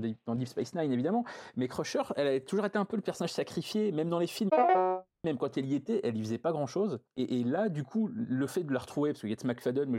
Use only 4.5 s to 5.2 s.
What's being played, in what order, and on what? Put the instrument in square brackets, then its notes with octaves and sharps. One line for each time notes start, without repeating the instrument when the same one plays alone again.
[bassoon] D#4
B3
F4
F#4
F#3